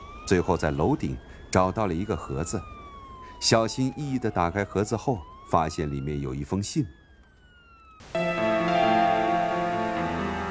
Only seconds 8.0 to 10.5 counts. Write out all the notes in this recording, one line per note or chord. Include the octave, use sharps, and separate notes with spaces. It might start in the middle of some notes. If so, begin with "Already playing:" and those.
F3 E5
A2
F3
F5
G5
A2
A2
F3
F3
A2
E2
G3